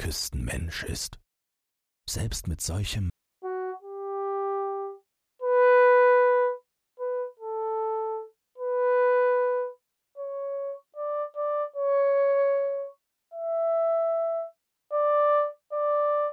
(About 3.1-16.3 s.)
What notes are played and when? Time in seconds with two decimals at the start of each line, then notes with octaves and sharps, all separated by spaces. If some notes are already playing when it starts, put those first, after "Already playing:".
3.44 F#4
3.83 G4
5.42 B4
7.00 B4
7.40 A4
8.58 B4
10.18 C#5
10.96 D5
11.36 D5
11.76 C#5
13.34 E5
14.93 D5
15.73 D5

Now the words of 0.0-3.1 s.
Küstenmensch ist. Selbst mit solchem